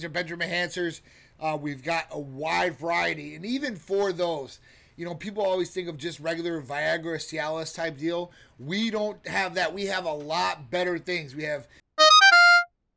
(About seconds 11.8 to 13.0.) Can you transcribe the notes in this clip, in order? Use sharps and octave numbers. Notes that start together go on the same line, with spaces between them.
D#5
D#6
G5
F5